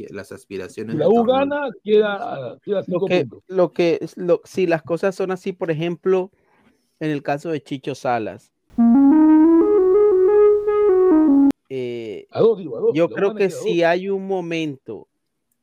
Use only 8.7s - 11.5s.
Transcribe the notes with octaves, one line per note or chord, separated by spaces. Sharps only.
A#3
C#4
D#4
D#4
D#4
E4
G#4
F#4
G#4
F#4
G#4
G#4
F#4
D#4
C#4